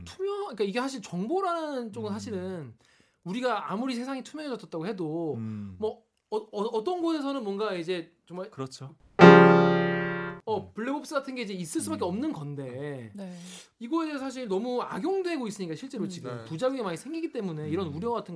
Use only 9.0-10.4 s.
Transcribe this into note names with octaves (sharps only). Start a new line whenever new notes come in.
C#3 F3 G3